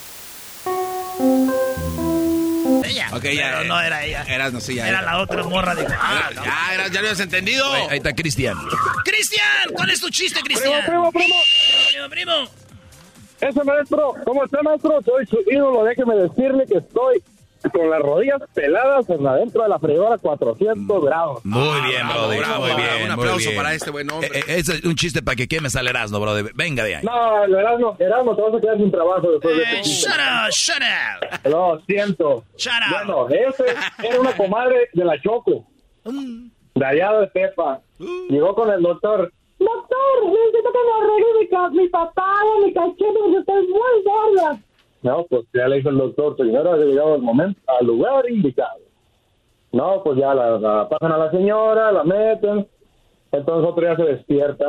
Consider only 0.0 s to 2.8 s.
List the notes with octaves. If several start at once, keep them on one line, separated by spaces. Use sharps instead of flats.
F#4
C4
C5
E2
E4
C4